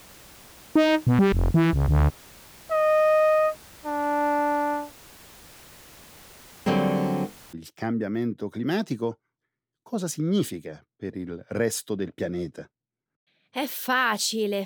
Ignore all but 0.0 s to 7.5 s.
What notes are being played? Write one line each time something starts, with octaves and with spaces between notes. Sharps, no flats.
D#4
B2
G3
F1
E3
C#2
D2
D#5
D4
D3 F#3 G3 A#3 C4